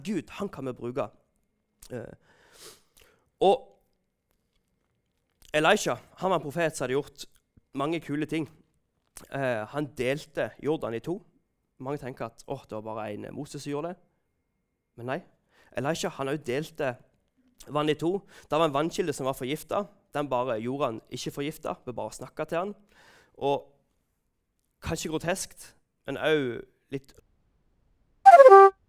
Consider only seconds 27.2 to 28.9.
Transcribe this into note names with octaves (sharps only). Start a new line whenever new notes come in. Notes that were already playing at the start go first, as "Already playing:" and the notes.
G5
F5
C#5
C5
G4